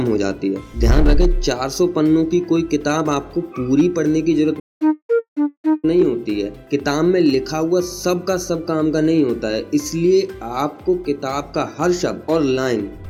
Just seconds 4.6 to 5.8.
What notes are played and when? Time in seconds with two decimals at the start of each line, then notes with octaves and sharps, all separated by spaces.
4.81 D#4
5.09 A#4
5.37 D4
5.65 D#4